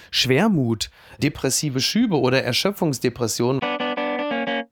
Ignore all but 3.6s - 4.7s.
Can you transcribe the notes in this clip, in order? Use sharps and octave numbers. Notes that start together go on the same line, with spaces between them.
B3 D4
B3 D4
B3 D4
D4
A#3 C#4
A#3 C#4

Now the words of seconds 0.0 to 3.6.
Schwermut, depressive Schübe oder Erschöpfungsdepression,